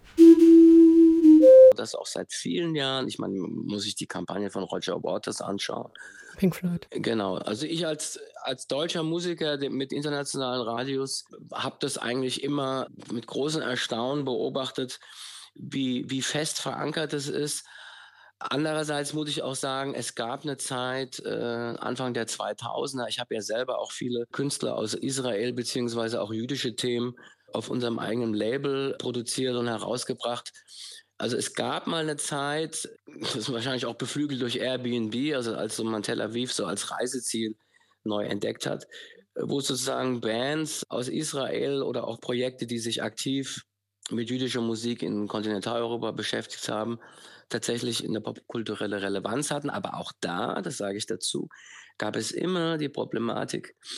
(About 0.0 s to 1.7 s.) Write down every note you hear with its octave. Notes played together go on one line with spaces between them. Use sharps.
E4
E4
D#4
C5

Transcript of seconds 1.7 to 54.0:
das auch seit vielen Jahren. Ich meine, muss ich die Kampagne von Roger Waters anschauen. Pink Floyd. Genau. Also ich als als deutscher Musiker mit internationalen Radios habe das eigentlich immer mit großem Erstaunen beobachtet, wie wie fest verankert es ist Andererseits muss ich auch sagen, es gab eine Zeit, äh, Anfang der 2000er, ich habe ja selber auch viele Künstler aus Israel beziehungsweise auch jüdische Themen auf unserem eigenen Label produziert und herausgebracht. Also es gab mal eine Zeit, das ist wahrscheinlich auch beflügelt durch Airbnb, also als so man Tel Aviv so als Reiseziel neu entdeckt hat, wo sozusagen Bands aus Israel oder auch Projekte, die sich aktiv mit jüdischer Musik in Kontinentaleuropa beschäftigt haben, tatsächlich eine popkulturelle Relevanz hatten. Aber auch da, das sage ich dazu, gab es immer die Problematik,